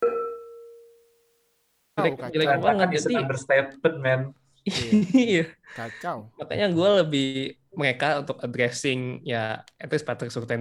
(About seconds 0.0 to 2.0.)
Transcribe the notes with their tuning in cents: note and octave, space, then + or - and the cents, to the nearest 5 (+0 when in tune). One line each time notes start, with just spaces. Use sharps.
A#4 +0